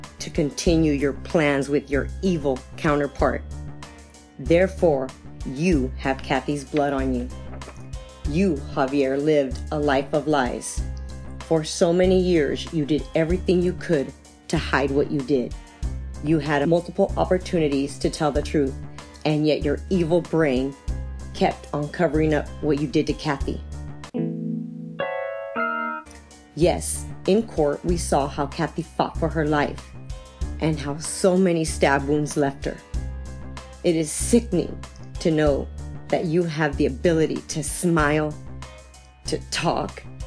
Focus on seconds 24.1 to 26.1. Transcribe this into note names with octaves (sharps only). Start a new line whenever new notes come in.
E3 A3 B3
C5 C#5 E5 F#5 A5
A#3 D#4 E5 E6 F6 C7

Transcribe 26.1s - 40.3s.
Yes, in court, we saw how Kathy fought for her life and how so many stab wounds left her. It is sickening to know that you have the ability to smile, to talk,